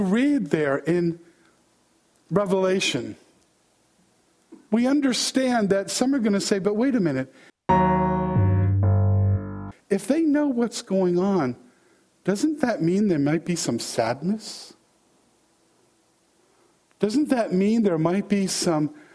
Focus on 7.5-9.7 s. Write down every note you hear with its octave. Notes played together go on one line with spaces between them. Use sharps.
D#2 F#3 A#5
G2
G1